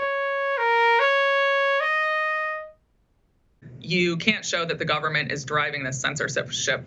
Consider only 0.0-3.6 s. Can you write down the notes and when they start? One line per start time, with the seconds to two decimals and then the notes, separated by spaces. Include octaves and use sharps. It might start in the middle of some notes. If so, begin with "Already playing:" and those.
Already playing: C#5
0.58 A#4
0.99 C#5
1.80 D#5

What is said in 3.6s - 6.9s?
you can't show that the government is driving this censorship.